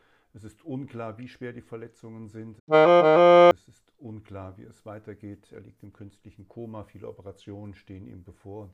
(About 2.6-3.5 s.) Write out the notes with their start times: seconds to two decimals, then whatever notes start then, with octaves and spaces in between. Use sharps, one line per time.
2.70 D#3
2.86 F3
3.02 D#3
3.16 F3